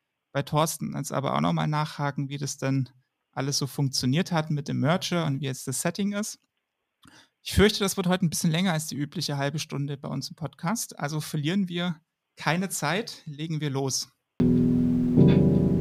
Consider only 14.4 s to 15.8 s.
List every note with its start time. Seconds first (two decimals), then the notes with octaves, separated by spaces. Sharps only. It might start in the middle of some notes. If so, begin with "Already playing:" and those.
Already playing: E2 B2 F#3 B3
15.17 F#2 C#3 E3 G3 B3